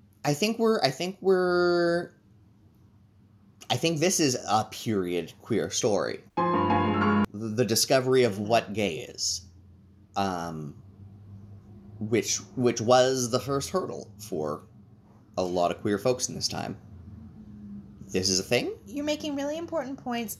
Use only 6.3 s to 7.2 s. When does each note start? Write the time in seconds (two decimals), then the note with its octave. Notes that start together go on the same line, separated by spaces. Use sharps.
6.37 F3 G#5 C6
6.54 G2
6.70 G2 F5 G#5
6.85 G#3
6.94 E6
7.01 G#3 C#6 F6